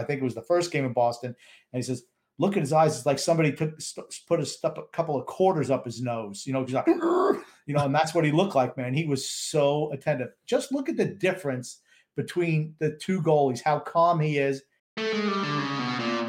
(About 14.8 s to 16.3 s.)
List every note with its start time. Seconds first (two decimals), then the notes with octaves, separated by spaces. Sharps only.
14.98 A3
15.13 G#3
15.28 G3
15.43 D3
15.58 C#3
15.79 B2
15.99 A#2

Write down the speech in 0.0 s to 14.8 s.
I think it was the first game in Boston, and he says. Look at his eyes. It's like somebody took put a, a couple of quarters up his nose. You know, he's like, you know, and that's what he looked like, man. He was so attentive. Just look at the difference between the two goalies, how calm he is,